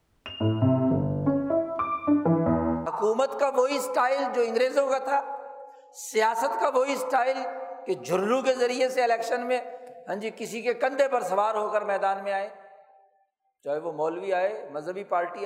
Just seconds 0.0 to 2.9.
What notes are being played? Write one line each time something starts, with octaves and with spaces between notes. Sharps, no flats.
F7
A2
C3
G1
C#4
E4
D6
D4
E3
E2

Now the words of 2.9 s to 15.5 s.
حکومت کا وہی اسٹائل جو انگریزوں کا تھا، سیاست کا وہی اسٹائل کہ جھرلو کے ذریعے سے الیکشن میں ہاں جی کسی کے کندھے پر سوار ہو کر میدان میں آئے۔ چاہے وہ مولوی آئے، مذہبی پارٹی